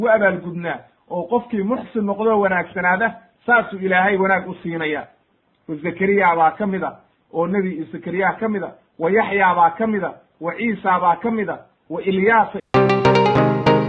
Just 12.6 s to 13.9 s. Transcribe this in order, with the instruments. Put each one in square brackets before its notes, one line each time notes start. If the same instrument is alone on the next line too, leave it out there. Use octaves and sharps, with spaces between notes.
[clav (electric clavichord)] C3 G3 G4
G4
C3 G3 A#4
A#4
G#4
C3 D#3 G#3
C3 D#3 G#3 A#4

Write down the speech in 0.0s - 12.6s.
ugu abaalgudnaa. Oo qofkii muxsin noqdoo wanaagsanaada saasuu ilaahay wanaag u siinaya wa zakariya baa ka mid a oo nebi zakariya ka mid a wa yaxyaa baa ka mid a wa ciisa baa ka mid a wa ilyaasa